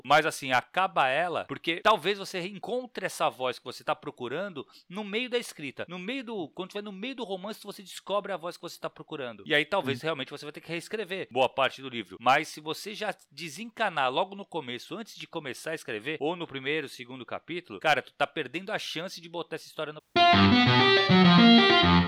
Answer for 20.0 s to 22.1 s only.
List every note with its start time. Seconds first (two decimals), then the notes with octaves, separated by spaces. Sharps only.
20.16 F4
20.33 G2
20.52 B3
20.67 B2
20.80 G4
20.97 D5
21.10 F#3
21.24 F3
21.38 A#3
21.58 G4
21.70 F4
21.83 F2